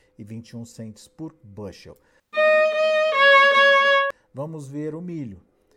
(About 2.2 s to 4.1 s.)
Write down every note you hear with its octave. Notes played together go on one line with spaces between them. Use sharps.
D#5
D#5
C#5
C#5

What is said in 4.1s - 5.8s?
Vamos ver o milho.